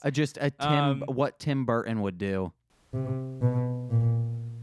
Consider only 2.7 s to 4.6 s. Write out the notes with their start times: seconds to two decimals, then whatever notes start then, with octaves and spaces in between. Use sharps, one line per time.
2.94 C3
3.42 B2
3.90 A#2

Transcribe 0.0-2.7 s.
Uh, just a Tim, Um, what Tim Burton would do.